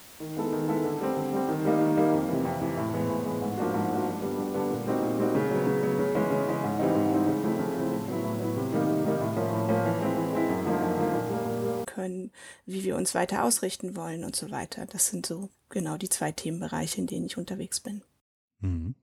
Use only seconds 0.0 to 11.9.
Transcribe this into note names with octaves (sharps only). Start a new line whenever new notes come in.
D#3
G#3 B3 E4 A4
D#3
G#3 B3 E4 A4
D3
G3 C4
D3
G3 C4
D#3
G3 A#3 D#4
D#3
G3 A#3 D#4
F2
C3 E3
F2
C3 E3
A2
E3 G#3 B3
A2
E3 G#3 B3
G#2
F3 A#3 D4 F#4
G#2
F3 A#3 D4 F#4
G2
D3 G3 B3 D4
G2
D3 G3 B3 D4
A#2
G3 C4 D#4 F#4
A#2
G3 C4 D#4 F#4
C#3
F#3 B3
C#3
F#3 B3
C#3
E3 G#3 C#4
C#3
E3 G#3 C#4
G#2
E3 G3 C4 D#4
G#2
E3 G3 C4 D#4
C#3
F3 A3 C4 E4
C#3
F3 A3 C4 E4
A2
F#3 B3 E4
A2
F#3 B3 E4
C3
D#3 G3 A#3 D#4
C3
D#3 G3 A#3 D#4
A2
F3 A#3 C#4
A2
F3 A#3 C#4
E3
G#3 C4 E4
E3
G#3 C4 E4
F#2
D3 F3 A#3 D#4
F#2
D3 F3 A#3 D#4
A#2
G3 A#3
A#2
G3 A#3